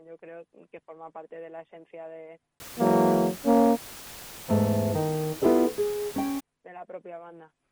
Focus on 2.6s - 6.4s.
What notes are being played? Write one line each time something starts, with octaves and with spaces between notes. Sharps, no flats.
E3 F#3 G#3 A#3
A#3 C#4
E2 G#2 A3
D#3
B3 E4 F4 G4 A4 D5
G#4
C#4 G5